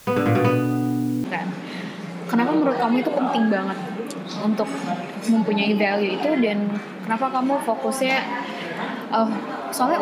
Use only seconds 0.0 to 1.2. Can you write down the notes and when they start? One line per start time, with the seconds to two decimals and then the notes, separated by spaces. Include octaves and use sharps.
0.07 B3
0.16 D3
0.26 A#2
0.35 B2
0.44 B3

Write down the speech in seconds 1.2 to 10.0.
kan. Kenapa menurut kamu itu penting banget untuk mempunyai value itu dan kenapa kamu fokusnya oh soalnya